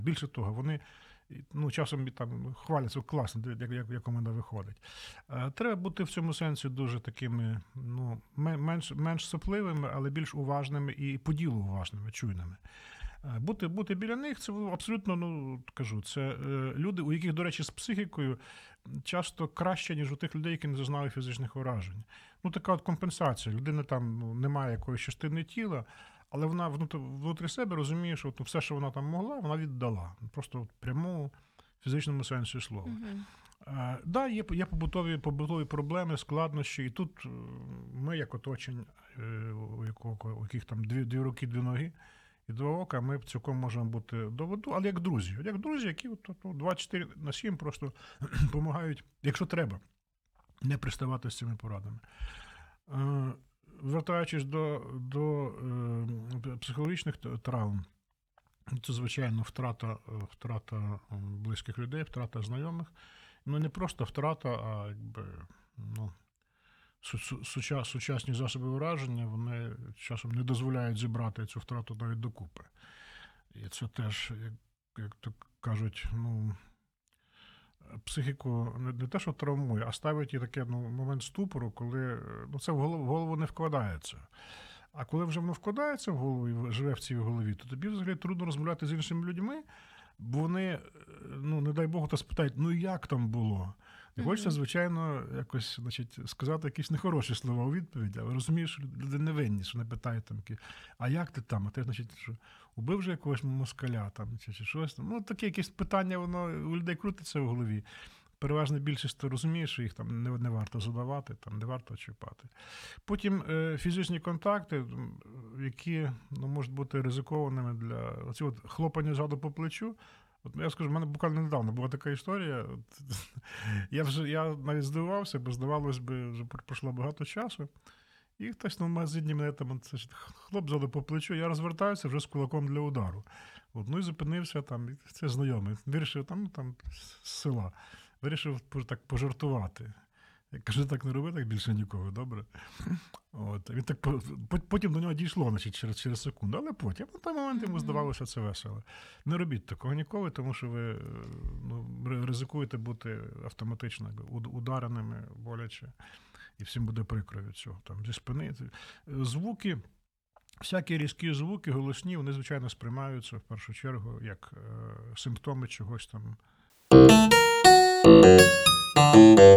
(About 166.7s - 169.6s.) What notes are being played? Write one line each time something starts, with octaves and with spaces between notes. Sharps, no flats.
C2
A3
A#4
F#4
A1
F#2
C#5
D#6
D3
A2
G2